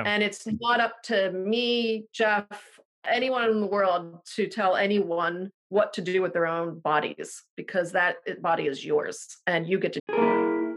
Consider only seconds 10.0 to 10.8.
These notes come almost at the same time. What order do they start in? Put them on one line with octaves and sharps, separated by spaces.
G#4 A#4 A#3 E4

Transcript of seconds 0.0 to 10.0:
And it's not up to me, Jeff, anyone in the world to tell anyone what to do with their own bodies because that body is yours and you get to